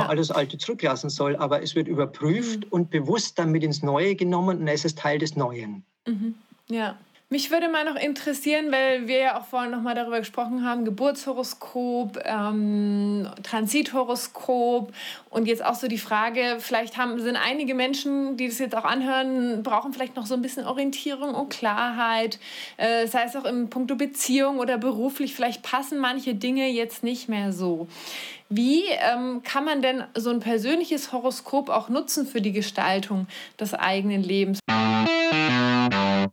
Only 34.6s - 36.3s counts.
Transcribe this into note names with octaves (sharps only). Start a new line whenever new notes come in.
A2
E4
D#3
B2
G2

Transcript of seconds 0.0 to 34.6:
man alles Alte zurücklassen soll, aber es wird überprüft mhm. und bewusst dann mit ins Neue genommen und es ist Teil des Neuen. Mhm. Ja. Mich würde mal noch interessieren, weil wir ja auch vorhin noch mal darüber gesprochen haben, Geburtshoroskop, ähm, Transithoroskop und jetzt auch so die Frage, vielleicht haben, sind einige Menschen, die das jetzt auch anhören, brauchen vielleicht noch so ein bisschen Orientierung und Klarheit, äh, sei es auch im Punkto Beziehung oder beruflich, vielleicht passen manche Dinge jetzt nicht mehr so. Wie ähm, kann man denn so ein persönliches Horoskop auch nutzen für die Gestaltung des eigenen Lebens?